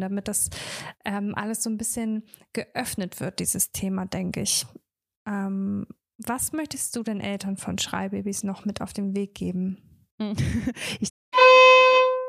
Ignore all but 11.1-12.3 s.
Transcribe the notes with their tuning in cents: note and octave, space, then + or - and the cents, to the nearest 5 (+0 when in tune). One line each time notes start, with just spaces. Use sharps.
C5 -35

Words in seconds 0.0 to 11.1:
damit das ähm, alles so ein bisschen geöffnet wird, dieses Thema, denke ich. Ähm, was möchtest du den Eltern von Schreibabys noch mit auf den Weg geben? Ich